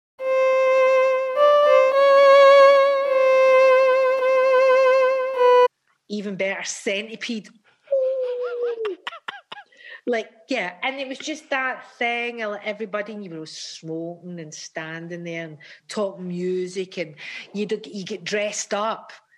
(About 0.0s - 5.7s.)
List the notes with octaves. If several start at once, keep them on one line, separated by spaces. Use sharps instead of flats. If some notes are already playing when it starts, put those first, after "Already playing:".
C5
D5
C5
C#5
C5
C5
B4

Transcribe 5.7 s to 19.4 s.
even better, Centipede like yeah and it was just that thing everybody you were smoking and standing there and talking music and you'd you get dressed up